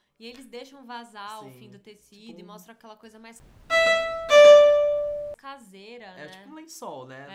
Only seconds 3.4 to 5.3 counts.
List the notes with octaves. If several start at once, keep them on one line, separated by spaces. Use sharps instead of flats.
E5
D5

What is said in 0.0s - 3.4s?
E eles deixam vazar o Sim, fim do tecido tipo e mostram aquela coisa mais